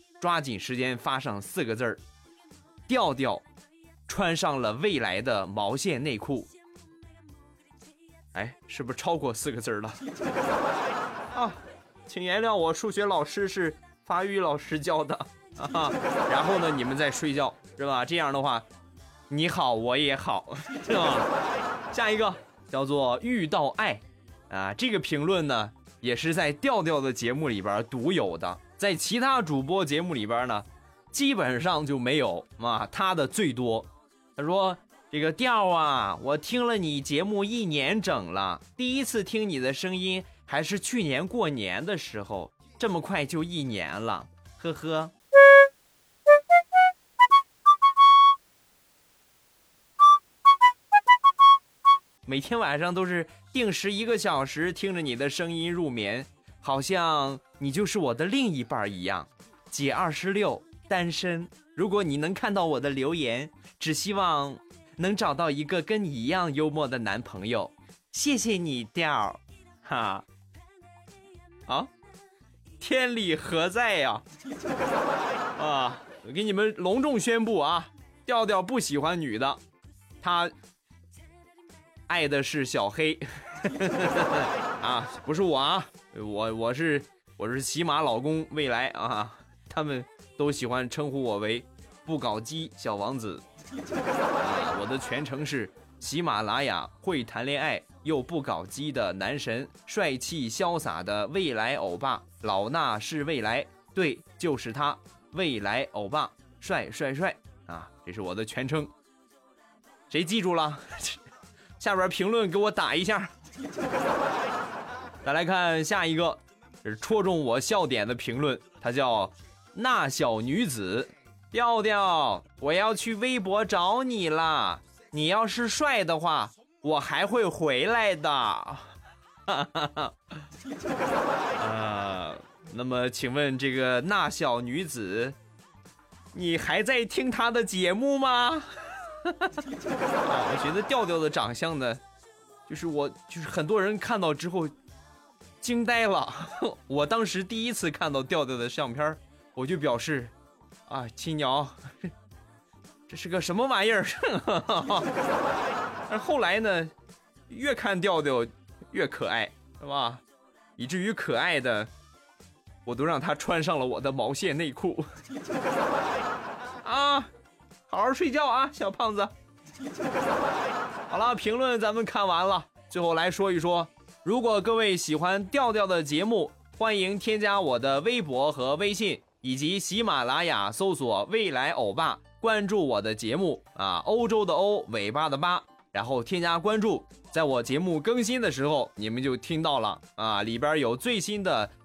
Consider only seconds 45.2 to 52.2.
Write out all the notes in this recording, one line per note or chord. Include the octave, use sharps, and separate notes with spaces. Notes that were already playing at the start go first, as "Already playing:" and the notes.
C#5
D5
F5
F#5
B5
C#6
D6
C#6
C#6
D6
C#6
B5
G#5
B5
C#6
C#6
C#6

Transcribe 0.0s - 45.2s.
抓紧时间发上四个字儿。调调穿上了未来的毛线内裤，哎，是不是超过四个字了？啊，请原谅我，数学老师是法语老师教的啊。然后呢，你们在睡觉是吧？这样的话，你好，我也好， 是吧？下一个叫做遇到爱啊，这个评论呢，也是在调调的节目里边独有的，在其他主播节目里边呢。基本上就没有啊，他的最多。他说：“这个调啊，我听了你节目一年整了，第一次听你的声音还是去年过年的时候，这么快就一年了，呵呵。